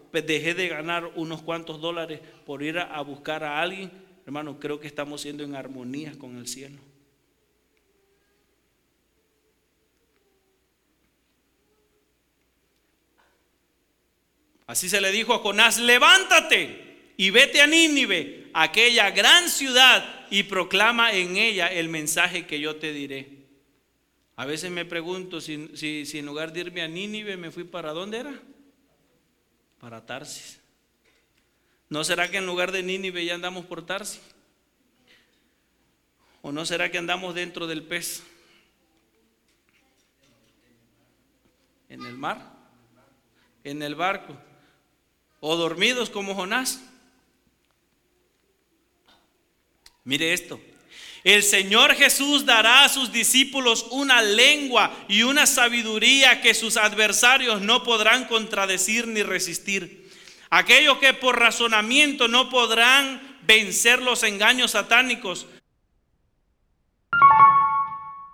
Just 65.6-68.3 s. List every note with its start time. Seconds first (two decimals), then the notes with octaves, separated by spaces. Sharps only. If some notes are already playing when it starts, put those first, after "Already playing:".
67.13 F6
67.22 C#6
67.31 A5
67.39 C#6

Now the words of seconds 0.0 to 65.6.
dejé de ganar unos cuantos dólares por ir a buscar a alguien, Hermano, creo que estamos siendo en armonía con el cielo. Así se le dijo a Jonás, levántate y vete a Nínive, aquella gran ciudad, y proclama en ella el mensaje que yo te diré. A veces me pregunto si, si en lugar de irme a Nínive me fui para dónde era? Para Tarsis. ¿No será que en lugar de Nínive ya andamos por Tarsi? ¿O no será que andamos dentro del pez? ¿En el mar? ¿En el barco? ¿O dormidos como Jonás? Mire esto. El Señor Jesús dará a sus discípulos una lengua y una sabiduría que sus adversarios no podrán contradecir ni resistir. Aquellos que por razonamiento no podrán vencer los engaños satánicos,